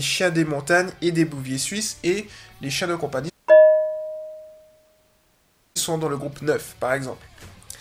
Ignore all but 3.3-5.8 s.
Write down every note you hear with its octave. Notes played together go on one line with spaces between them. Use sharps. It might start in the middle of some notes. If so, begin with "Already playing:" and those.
D#5 B5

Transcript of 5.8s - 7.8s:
sont dans le groupe 9 par exemple.